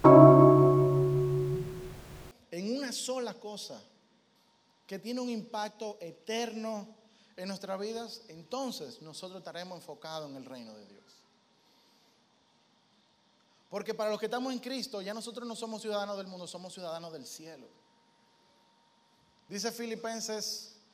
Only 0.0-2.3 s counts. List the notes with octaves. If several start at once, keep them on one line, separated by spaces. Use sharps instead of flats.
C#3 C#4 D#4 E4 F#4 C#6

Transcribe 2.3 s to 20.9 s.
en una sola cosa, que tiene un impacto eterno en nuestras vidas, entonces nosotros estaremos enfocados en el reino de Dios. Porque para los que estamos en Cristo, ya nosotros no somos ciudadanos del mundo, somos ciudadanos del cielo. Dice Filipenses